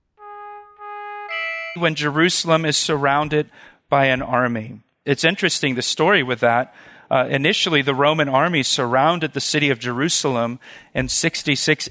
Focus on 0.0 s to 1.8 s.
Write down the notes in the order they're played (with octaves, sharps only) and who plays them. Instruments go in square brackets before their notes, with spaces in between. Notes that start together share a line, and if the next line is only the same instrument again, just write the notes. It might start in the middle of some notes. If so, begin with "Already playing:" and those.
[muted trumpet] G#4
G#4
[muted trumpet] E5 [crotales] C7 D7 F#7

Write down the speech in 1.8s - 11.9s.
when Jerusalem is surrounded by an army. It's interesting, the story with that. Uh, initially, the Roman army surrounded the city of Jerusalem in 66